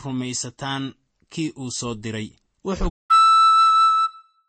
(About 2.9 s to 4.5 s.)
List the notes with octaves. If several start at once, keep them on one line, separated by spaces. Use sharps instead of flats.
E6